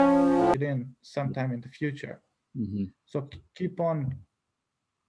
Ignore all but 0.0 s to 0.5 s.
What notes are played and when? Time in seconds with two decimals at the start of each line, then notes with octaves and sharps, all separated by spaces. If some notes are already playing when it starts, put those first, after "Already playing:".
Already playing: F3 C#4
0.37 A2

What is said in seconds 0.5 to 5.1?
it in sometime in the future. Mm-hmm. So keep on